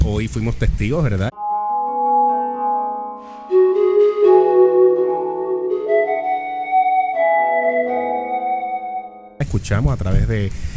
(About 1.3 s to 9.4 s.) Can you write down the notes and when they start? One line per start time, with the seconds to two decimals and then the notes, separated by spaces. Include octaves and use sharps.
1.32 G#3
1.50 G#3
1.69 B3
1.87 C#4
2.05 C#4
2.29 A3
2.54 G#3
3.50 F#4
3.74 G#4
3.99 G#4
4.23 E3 F#4
4.96 D3 F#4
5.03 E3
5.10 D3
5.69 G#4
5.87 E5
6.06 F#5
6.23 F#5
7.14 C#3 E5
7.38 B2
7.63 A2
7.86 G#2 F#5